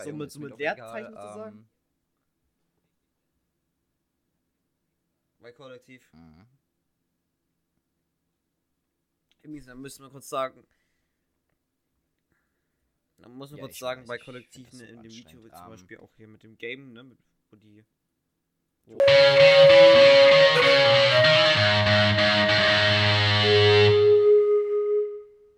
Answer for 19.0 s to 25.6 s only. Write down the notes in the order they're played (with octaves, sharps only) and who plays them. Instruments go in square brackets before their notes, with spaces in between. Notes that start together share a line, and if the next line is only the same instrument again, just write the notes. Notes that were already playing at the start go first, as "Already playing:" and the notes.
Already playing: [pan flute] C#5
[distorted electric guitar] C#3
D#3
E3
B2
C#3
D#3
[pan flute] B4
[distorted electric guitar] C#3 [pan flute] C#5
[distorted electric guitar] A#2
B2
[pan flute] D#5
[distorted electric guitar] D#3
E3
D#3
[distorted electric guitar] G#2 [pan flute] D#5
[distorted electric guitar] G#2
G#2
G#2
G2
G#2
[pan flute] G#4